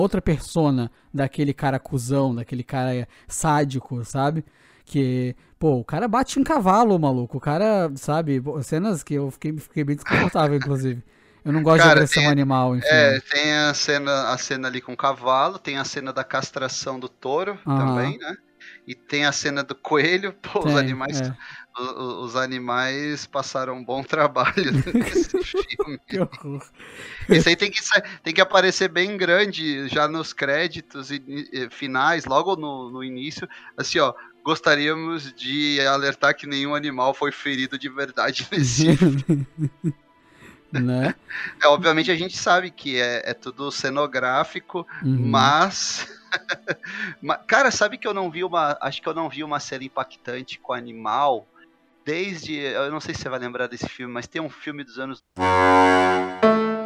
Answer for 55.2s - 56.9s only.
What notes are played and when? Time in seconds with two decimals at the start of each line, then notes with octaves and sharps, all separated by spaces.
55.39 F#2
56.43 A3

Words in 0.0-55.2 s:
outra persona daquele cara cuzão, daquele cara sádico, sabe? Que, pô, o cara bate em cavalo, maluco. O cara, sabe, cenas que eu fiquei, fiquei bem desconfortável, inclusive. Eu não gosto cara, de agressão tem, animal, enfim. É, tem a cena, a cena ali com o cavalo, tem a cena da castração do touro uhum. também, né? E tem a cena do coelho, pô, tem, os animais. É. Os, os, animais passaram um bom trabalho nesse filme. que horror. Isso aí tem que, tem que aparecer bem grande já nos créditos e, e finais, logo no, no início. Assim, ó, gostaríamos de alertar que nenhum animal foi ferido de verdade nesse filme. né? É, obviamente a gente sabe que é, é tudo cenográfico, uhum. mas. Cara, sabe que eu não vi uma. Acho que eu não vi uma série impactante com animal. Desde. Eu não sei se você vai lembrar desse filme, mas tem um filme dos anos